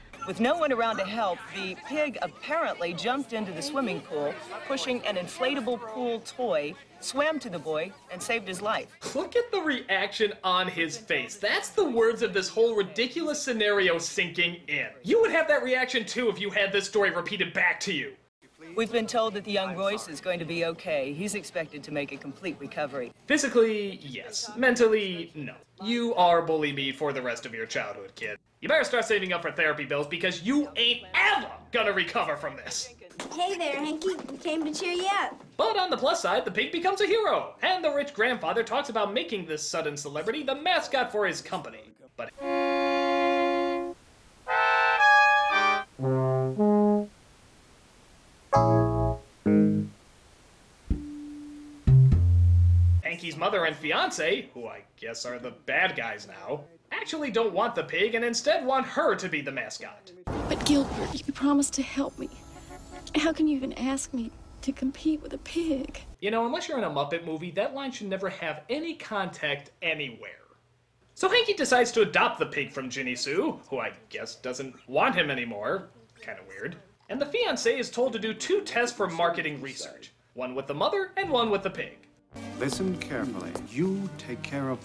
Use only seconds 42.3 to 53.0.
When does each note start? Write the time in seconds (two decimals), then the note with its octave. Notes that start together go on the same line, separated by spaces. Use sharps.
42.41 C#4 F4
44.49 A#4 C5 E5 F#5 G5 A5
44.98 D5 G#5
45.50 G#3 D#4 G4 D5 G5 D6
46.00 C3
46.58 G#3
48.53 A#1 E4 G#4 C#5
49.46 G#2 D#3
50.91 D4
51.87 C3
52.12 F2